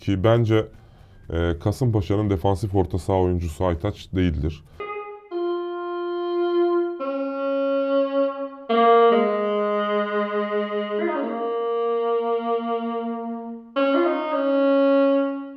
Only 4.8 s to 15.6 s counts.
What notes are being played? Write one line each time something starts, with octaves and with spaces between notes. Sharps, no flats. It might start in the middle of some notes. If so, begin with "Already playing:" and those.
Already playing: G#4
F4
C#4
A#3
G#3
F4
D#4
C#4
A#3
C#4
F4
D#4
C#4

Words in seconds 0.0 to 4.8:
Ki bence e, Kasımpaşa'nın defansif orta saha oyuncusu Aytaç değildir.